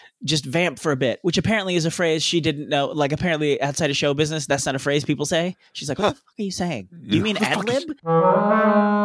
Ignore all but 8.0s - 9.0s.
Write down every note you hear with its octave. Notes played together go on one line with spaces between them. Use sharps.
E3
F#3
G#3
A3
G#3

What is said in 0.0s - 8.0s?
just vamp for a bit, which apparently is a phrase she didn't know. Like apparently outside of show business, that's not a phrase people say. She's like, what the fuck are you saying? You mean ad lib?